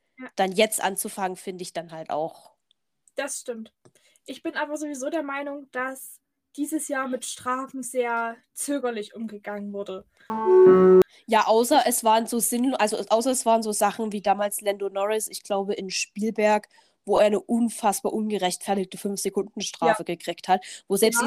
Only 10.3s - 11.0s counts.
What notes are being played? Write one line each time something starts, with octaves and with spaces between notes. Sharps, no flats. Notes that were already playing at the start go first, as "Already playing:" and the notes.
Already playing: A3
F#4
F#3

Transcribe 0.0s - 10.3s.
Ja. Dann jetzt anzufangen, finde ich dann halt auch. Das stimmt. Ich bin aber sowieso der Meinung, dass dieses Jahr mit Strafen sehr zögerlich umgegangen wurde.